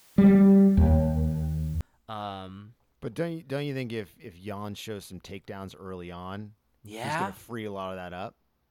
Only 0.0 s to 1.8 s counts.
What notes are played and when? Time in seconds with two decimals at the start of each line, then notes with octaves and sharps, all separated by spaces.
0.18 G3
0.77 D#2